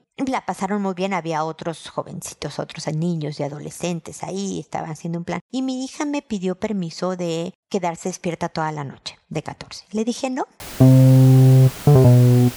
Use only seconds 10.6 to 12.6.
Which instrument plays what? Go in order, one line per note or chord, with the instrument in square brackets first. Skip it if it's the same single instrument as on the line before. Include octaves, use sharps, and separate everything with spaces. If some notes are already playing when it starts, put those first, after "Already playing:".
[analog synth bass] C3
D3
C3
B2